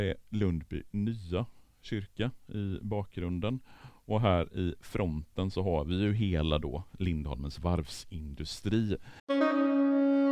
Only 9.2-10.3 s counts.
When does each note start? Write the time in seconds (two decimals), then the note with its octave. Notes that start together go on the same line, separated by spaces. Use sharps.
9.29 C#4
9.41 D#4
9.52 C#4